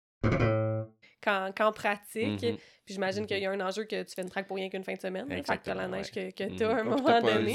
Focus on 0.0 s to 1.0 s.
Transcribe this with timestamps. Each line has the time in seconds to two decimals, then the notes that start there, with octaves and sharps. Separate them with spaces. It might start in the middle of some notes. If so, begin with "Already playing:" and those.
0.24 G2
0.32 C3
0.40 A2